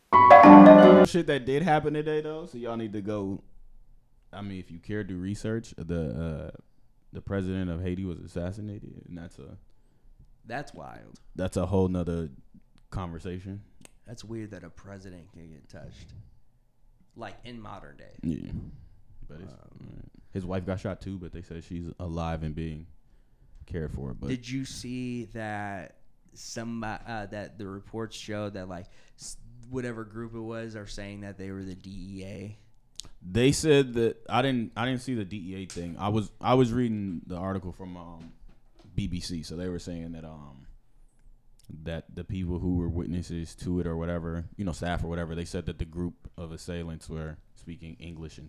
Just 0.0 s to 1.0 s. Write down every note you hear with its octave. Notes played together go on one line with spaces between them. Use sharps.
B5 C#6
D5 F5 F#5
F3 G3 D4 A5
D#5
F#2 F5 F#6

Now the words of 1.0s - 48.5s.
shit that did happen today though, so y'all need to go. I mean, if you care, do research. The uh, the president of Haiti was assassinated, and that's a that's wild. that's a whole nother conversation. That's weird that a president can get touched. Like in modern day. Yeah, but it's, Um, his wife got shot too, but they said she's alive and being cared for. But Did you see that some uh, that the reports showed that like whatever group it was are saying that they were the DEA? They said that I didn't. I didn't see the DEA thing. I was. I was reading the article from um, BBC. So they were saying that um, that the people who were witnesses to it or whatever, you know, staff or whatever, they said that the group of assailants were speaking English and